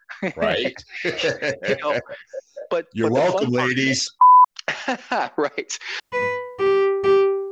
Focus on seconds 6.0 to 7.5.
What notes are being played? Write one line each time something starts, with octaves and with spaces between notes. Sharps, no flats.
B4
G4
G4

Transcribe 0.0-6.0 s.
right. You know, but You're but the fun welcome, part- ladies. right.